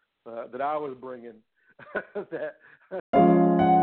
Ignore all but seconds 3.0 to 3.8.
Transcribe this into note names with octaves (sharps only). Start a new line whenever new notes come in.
F3 G#3 C#4 F5
F#5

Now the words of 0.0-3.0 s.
uh, that I was bringing. that